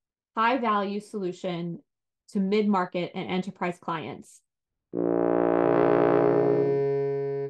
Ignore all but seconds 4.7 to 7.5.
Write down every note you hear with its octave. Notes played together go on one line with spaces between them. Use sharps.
A#1
C#3